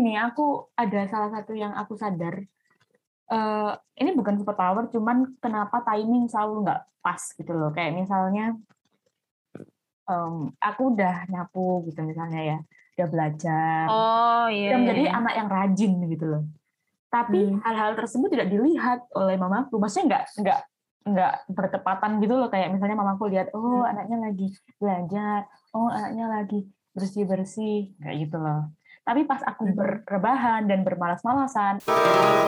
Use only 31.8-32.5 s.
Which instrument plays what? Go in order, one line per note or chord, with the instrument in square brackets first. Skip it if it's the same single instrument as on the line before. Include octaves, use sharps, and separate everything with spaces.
[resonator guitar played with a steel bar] A3 [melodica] E4 G4 A#4 D#5
[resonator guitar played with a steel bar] G3
F3
F#3
G#3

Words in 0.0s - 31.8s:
nih aku ada salah satu yang aku sadar eh ini bukan super power cuman kenapa timing selalu nggak pas gitu loh kayak misalnya em, aku udah nyapu gitu misalnya ya udah belajar Oh udah menjadi anak yang rajin gitu loh Tapi Hmm. hal-hal tersebut tidak dilihat oleh mamaku. Maksudnya nggak nggak nggak bertepatan gitu loh. Kayak misalnya mamaku lihat, oh Hmm. anaknya lagi belajar, oh anaknya lagi bersih-bersih, kayak gitu loh. Tapi pas aku Hmm. berrebahan dan bermalas-malasan,